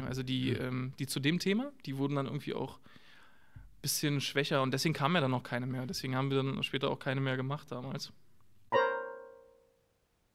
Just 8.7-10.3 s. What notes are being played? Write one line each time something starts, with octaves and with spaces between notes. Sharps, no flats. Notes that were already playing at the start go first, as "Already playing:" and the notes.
A#4 C5 C#5 A#5 B5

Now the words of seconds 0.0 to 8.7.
Also die, mhm. ähm, die zu dem Thema, die wurden dann irgendwie auch ein bisschen schwächer und deswegen kam ja dann noch keine mehr. Deswegen haben wir dann später auch keine mehr gemacht damals.